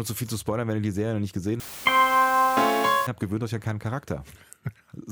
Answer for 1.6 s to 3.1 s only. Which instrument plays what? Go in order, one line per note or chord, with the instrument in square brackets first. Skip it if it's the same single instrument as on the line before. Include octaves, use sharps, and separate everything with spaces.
[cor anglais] C4 [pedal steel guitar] G5 C6
[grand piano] A3 C#4 F4
C#5 C6